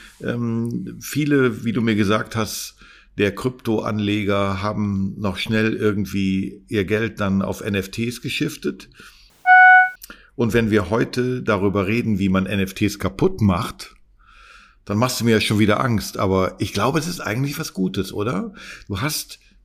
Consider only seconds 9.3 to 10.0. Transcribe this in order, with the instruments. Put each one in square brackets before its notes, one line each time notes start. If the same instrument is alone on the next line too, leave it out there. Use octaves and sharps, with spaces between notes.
[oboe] F#5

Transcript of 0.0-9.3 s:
Ähm, viele, wie du mir gesagt hast, der Kryptoanleger haben noch schnell irgendwie ihr Geld dann auf NFTs geschiftet.